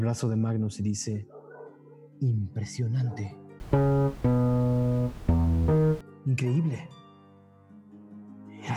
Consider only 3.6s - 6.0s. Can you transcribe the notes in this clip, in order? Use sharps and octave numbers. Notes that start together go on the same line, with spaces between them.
C#3
B2
E2
D#3